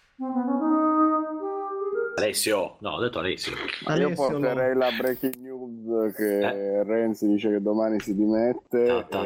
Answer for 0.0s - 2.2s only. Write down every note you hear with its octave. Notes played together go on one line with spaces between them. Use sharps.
C4
B3
C#4
D#4
G4
G#4
A#4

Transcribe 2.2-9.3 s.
Alessio, no, ho detto Alessio. Io Alessio, porterei lo- la breaking news che Renzi dice che domani si dimette. Ta, ta, ta.